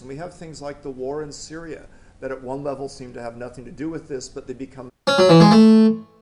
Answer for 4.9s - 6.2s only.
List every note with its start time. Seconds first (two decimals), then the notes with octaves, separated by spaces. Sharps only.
5.07 C#4
5.18 F#3
5.29 E3
5.40 G#3
5.51 A3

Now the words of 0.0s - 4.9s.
And we have things like the war in Syria that at one level seem to have nothing to do with this, but they become